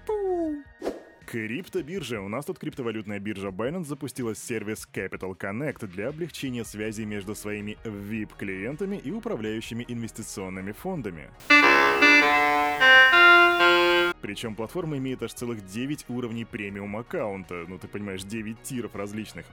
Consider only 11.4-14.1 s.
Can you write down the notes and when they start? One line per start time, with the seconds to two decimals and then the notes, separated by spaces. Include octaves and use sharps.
11.50 D4
11.62 C#2
12.02 D4
12.22 D3
12.81 C4
13.13 F4
13.60 F3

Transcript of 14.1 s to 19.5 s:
Причем платформа имеет аж целых 9 уровней премиум аккаунта, ну ты понимаешь, 9 тиров различных.